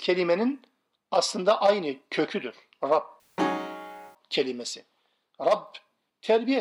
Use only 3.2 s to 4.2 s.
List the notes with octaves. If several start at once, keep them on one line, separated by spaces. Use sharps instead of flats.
F#3 G#3 C#4 D#4 G#4